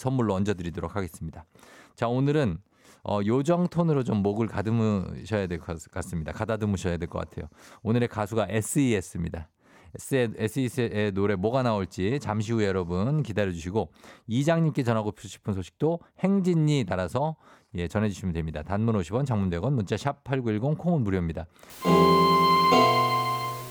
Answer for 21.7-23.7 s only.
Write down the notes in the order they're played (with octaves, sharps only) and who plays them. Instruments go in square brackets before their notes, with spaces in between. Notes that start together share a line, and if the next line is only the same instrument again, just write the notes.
[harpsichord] F2 E3 G3 [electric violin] C6
[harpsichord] B2 B3 F4 A4 E5